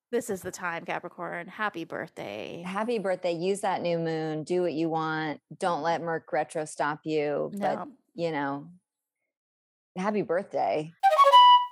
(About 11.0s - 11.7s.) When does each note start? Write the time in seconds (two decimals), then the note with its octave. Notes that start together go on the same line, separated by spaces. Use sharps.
11.03 G5
11.10 D#5
11.18 C#6
11.25 C#5
11.32 B5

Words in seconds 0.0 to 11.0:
This is the time, Capricorn. Happy birthday. Happy birthday. Use that new moon. Do what you want. Don't let Merc Retro stop you. But, No. you know, happy birthday.